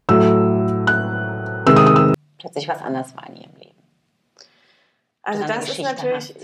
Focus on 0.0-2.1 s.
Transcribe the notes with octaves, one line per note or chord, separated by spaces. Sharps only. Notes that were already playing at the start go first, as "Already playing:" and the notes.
A2 F#3 A3 E6
F#6
C3 D#3 G#3 E6
D#6
D#6
E6